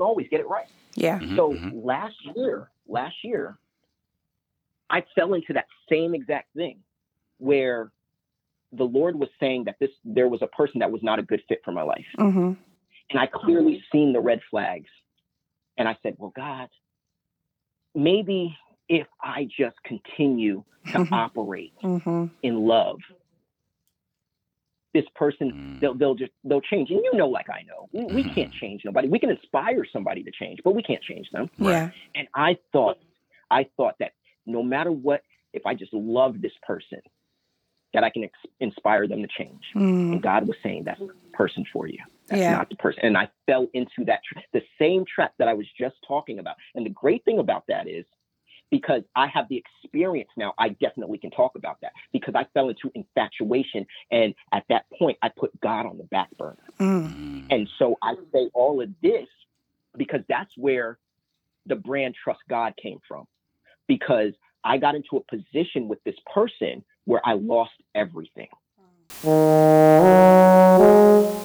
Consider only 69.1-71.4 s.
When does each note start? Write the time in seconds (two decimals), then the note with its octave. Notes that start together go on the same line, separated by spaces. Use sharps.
69.26 D#3
70.02 F#3
70.79 G#3